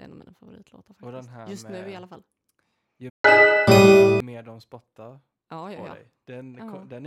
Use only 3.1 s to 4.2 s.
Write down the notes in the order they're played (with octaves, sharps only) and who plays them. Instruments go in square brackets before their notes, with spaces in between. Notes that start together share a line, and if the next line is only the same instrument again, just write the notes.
[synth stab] G#4 E7 [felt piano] D#5 F#6 B6
[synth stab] A2 [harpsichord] G3 D#6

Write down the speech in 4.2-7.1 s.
mer de spottar Ja, på ja, ja. dig. Den, Ja. den